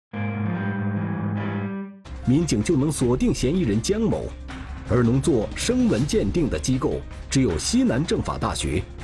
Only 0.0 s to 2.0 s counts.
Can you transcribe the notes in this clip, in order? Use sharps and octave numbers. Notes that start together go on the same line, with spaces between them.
G#2 A#3
G#2
F3
G#2 G3
G#2
E3
G#2
E3 G3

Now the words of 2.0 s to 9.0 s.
民警就能锁定嫌疑人江某。而能做声纹鉴定的机构只有西南政法大学，